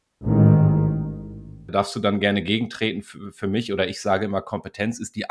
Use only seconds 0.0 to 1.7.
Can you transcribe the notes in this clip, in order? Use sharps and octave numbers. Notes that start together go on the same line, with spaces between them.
A1 G#2 D#3